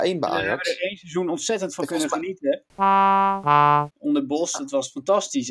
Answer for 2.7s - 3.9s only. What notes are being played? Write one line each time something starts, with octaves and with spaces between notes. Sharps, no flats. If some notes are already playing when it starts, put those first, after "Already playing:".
G3
D3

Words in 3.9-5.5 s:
Onder Bos, het was fantastisch.